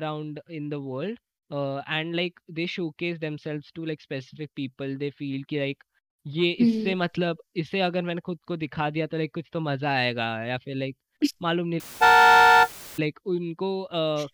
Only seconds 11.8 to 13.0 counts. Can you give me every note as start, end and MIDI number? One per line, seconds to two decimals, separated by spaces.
12.02 12.63 70
12.02 12.63 78
12.02 12.63 81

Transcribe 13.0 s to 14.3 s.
लाइक उनको uh,